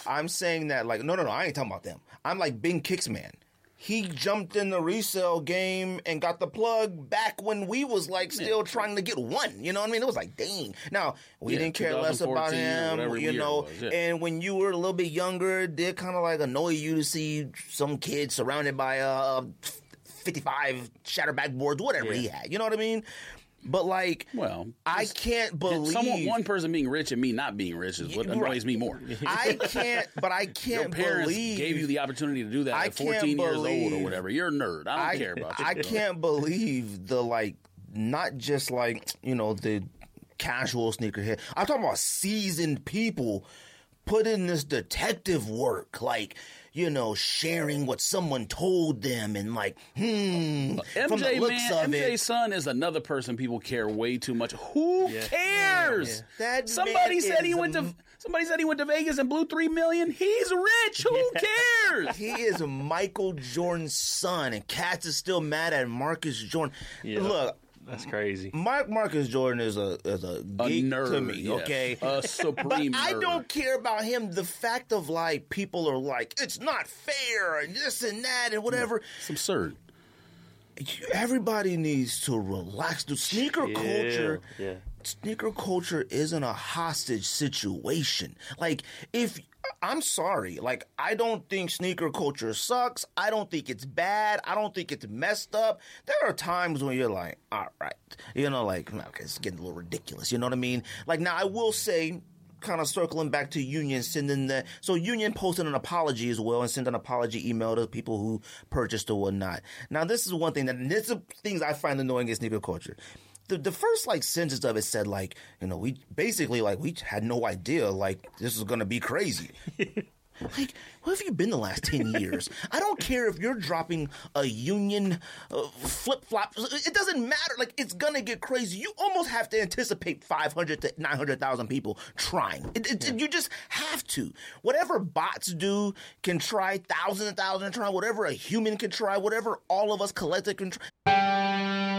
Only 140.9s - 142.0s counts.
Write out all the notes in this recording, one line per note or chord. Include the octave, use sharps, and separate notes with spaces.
G3 G5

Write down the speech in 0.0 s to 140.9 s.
I'm saying that like no, no, no, I ain't talking about them. I'm like Ben Kicksman. He jumped in the resale game and got the plug back when we was like still trying to get one. You know what I mean? It was like, dang. Now we Yeah, didn't care less about him. You know, was, yeah. and when you were a little bit younger, it did kind of like annoy you to see some kid surrounded by uh 55 shatter backboards, whatever Yeah. he had. You know what I mean? But like, Well, I can't believe someone one person being rich and me not being rich is what annoys right. me more. I can't, but I can't parents believe gave you the opportunity to do that I at 14 can't years old or whatever. You're a nerd. I don't I, care about you. I can't believe the like, not just like you know the casual sneakerhead. I'm talking about seasoned people put in this detective work, like you know, sharing what someone told them, and like, hmm, from the MJ looks man, of MJ's it, son is another person people care way too much. Who cares? Yeah. That somebody said he went to somebody said he went to Vegas and blew three million. He's rich. Who cares? he is Michael Jordan's son, and cats is still mad at Marcus Jordan. Yeah. Look, That's crazy. Mark Marcus Jordan is a is a A geek nerd to me. yes. Okay, a supreme. But I don't care about him. The fact of like people are like it's not fair and this and that and whatever. It's absurd. Everybody needs to relax. The sneaker Yeah, culture, yeah. sneaker culture isn't a hostage situation. Like if I'm sorry, like I don't think sneaker culture sucks. I don't think it's bad. I don't think it's messed up. There are times when you're like, all right, you know, like okay, it's getting a little ridiculous. You know what I mean? Like now, I will say. Kind of circling back to Union, sending the so Union posted an apology as well and sent an apology email to people who purchased or whatnot. Now, this is one thing that this is things I find annoying in sneaker culture the, the first like sentence of it said like you know we basically like we had no idea like this was gonna be crazy like where have you been the last 10 years? I don't care if you're dropping a union uh, flip-flop. It doesn't matter. Like it's gonna get crazy. You almost have to anticipate 500 to 900000 people trying. It, it, you just have to. Whatever bots do can try thousands and thousands and try whatever a human can try whatever all of us collective can try.